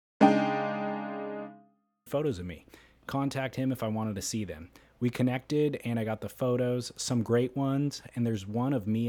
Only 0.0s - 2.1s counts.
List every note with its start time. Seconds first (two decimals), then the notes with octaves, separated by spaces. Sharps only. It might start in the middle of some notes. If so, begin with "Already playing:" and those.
0.20 C#3 G#3 D4 D#4 G5